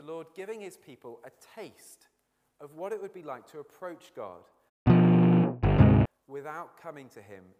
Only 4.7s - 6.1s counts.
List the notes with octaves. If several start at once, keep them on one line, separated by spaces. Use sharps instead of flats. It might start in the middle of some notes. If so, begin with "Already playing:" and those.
B2 F3
G1
D2 G#2 C3 G#3